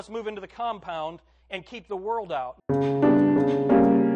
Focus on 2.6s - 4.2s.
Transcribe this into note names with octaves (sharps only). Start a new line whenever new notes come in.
C#3
G3 B3 D4
C#3
G3 A#3 C#4